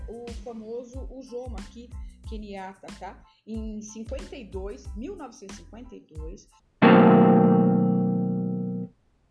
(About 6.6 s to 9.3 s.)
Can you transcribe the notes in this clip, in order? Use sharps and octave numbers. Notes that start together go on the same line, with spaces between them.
B2 D#3 F#3 A3 A#3 C4